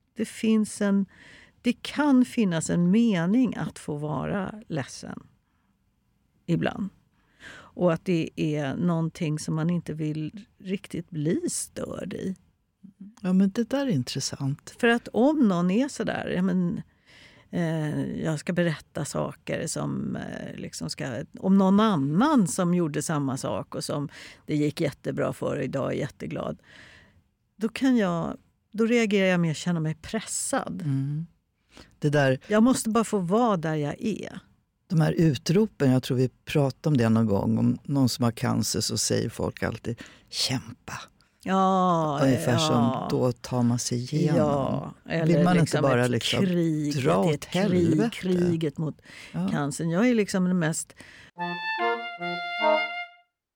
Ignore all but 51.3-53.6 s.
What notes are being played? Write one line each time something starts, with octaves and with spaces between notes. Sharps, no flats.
F3 A5
A#3 F4 F5
F3 F5
A3 D#4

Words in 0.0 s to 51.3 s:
det finns en det kan finnas en mening att få vara ledsen. Ibland. Och att det är någonting som man inte vill riktigt bli störd i. Ja, men det där är intressant. För att om någon är sådär, ja, men, eh, jag ska berätta saker som eh, liksom ska, om någon annan som gjorde samma sak och som det gick jättebra för idag är jätteglad. Då kan jag, då reagerar jag att känna mig pressad. Mm. Det där, jag måste bara få vara där jag är. De här utropen, jag tror vi pratade om det någon gång, om någon som har cancer så säger folk alltid kämpa. Ja, Ungefär ja. som då tar man sig igenom. Ja, eller Vill man liksom inte bara liksom krig, dra åt ett krig, helvete? kriget mot Ja. cancern. Jag är liksom den mest